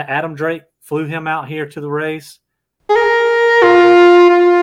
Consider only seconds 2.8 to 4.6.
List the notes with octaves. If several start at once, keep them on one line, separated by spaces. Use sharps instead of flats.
G#4
A#4
F4
F4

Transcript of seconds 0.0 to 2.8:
Adam Drake flew him out here to the race.